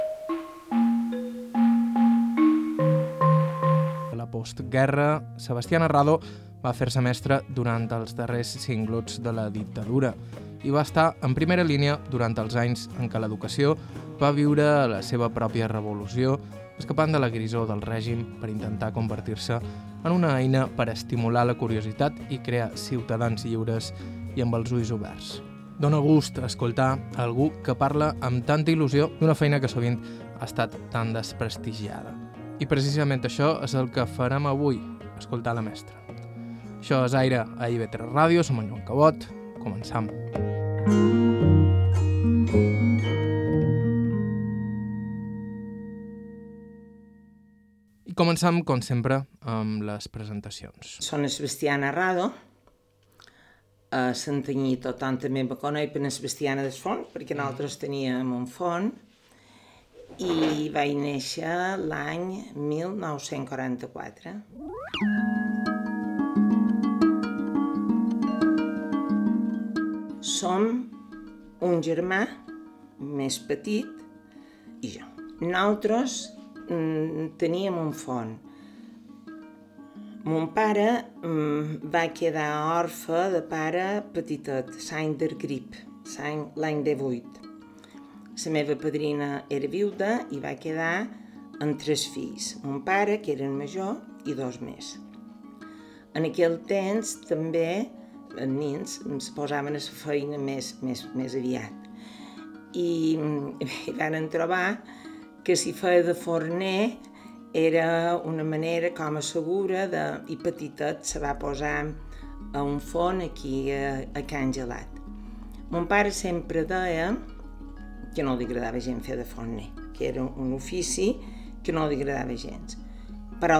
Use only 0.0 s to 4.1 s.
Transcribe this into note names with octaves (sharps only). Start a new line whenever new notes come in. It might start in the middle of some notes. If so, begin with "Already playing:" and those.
Already playing: D#5
E4
A#3
B4
A#3
A#3
D#4
D#3
D#3
D#3